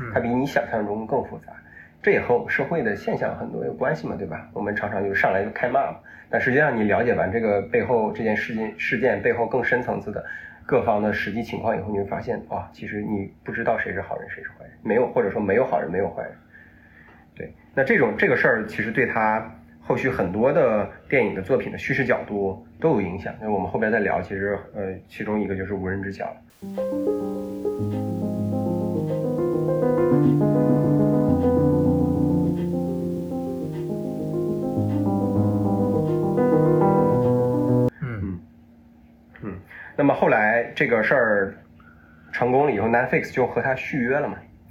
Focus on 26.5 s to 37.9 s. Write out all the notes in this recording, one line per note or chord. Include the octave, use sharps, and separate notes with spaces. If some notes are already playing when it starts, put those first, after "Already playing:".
G3
C5
D4
G#4
G3
C5
D4
G#4
G#2
C4
F3
G#3
G#2
C4
F3
G#3
D#3
C5
B3
F4
D#3
C5
B3
F4
D3
D3
G#3
B3
D3
D3
G#3
B3
F2
B3
D3
F3
F2
B3
D3
F3
F3
F3
C4
G4
F3
F3
C4
G4
D#3
F4
G#3
C4
D#3
F4
G#3
C4
G#2
D4
G3
B3
G#2
D4
G3
B3
D#3
F4
G3
B3
D#3
F4
G3
B3
B2
B2
B3
D4
B2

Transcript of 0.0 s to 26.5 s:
它比你想象中更复杂。这也和我们社会的现象很多有关系嘛，对吧？我们常常就上来就开骂嘛，但实际上你了解完这个背后这件事件事件背后更深层次的各方的实际情况以后，你会发现，哇，其实你不知道谁是好人谁是坏人，没有或者说没有好人没有坏人。对，那这种这个事儿其实对他后续很多的电影的作品的叙事角度都有影响。那我们后边再聊，其实呃，其中一个就是无人知晓。